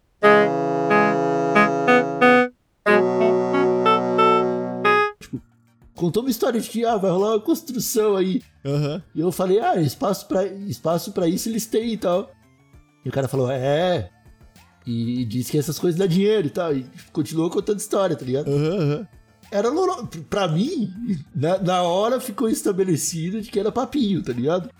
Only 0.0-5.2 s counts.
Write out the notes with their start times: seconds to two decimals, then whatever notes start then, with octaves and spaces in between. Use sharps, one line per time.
0.23 C#3 E3 G#3
0.89 G#3
1.55 G#3
1.87 B3
2.20 B3
2.86 B2 F#3 G#3
3.19 A3
3.52 C#4
3.85 A4
4.18 A4
4.84 G#4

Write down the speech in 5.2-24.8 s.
Tipo, contou uma história de que ah, vai rolar uma construção aí. Aham. E eu falei, ah, espaço pra, espaço pra isso eles têm e tal. E o cara falou, é. E disse que essas coisas dão dinheiro e tal. E continuou contando história, tá ligado? Aham, aham. Era normal. Pra mim, na, na hora ficou estabelecido de que era papinho, tá ligado?